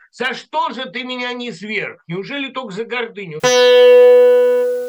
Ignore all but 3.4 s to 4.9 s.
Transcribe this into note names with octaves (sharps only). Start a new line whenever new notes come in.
B3